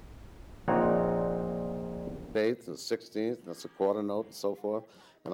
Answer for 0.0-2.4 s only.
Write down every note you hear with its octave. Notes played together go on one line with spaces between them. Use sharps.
A#1 A#2 C4 D#4 C#5 F#5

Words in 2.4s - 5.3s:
eighth and sixteenth, that's a quarter note, and so forth. And